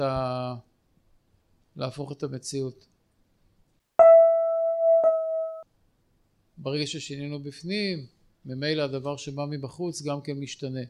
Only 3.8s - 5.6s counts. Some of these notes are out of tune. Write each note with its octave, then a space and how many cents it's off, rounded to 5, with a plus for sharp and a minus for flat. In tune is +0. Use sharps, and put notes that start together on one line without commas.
E5 +5
E5 -35